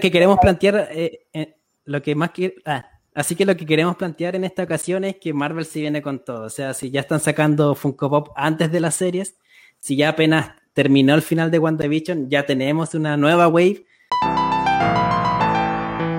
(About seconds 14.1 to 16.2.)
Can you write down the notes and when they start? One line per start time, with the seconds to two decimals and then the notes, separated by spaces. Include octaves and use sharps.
14.12 B5
14.22 C2 C3 E3 A5
14.37 B5
14.52 A5
14.66 G5
14.80 B1 A2 E3 F5
14.96 B5
15.11 C6
15.25 B5
15.39 A1 A2 E3 A5
15.55 G5
16.00 E3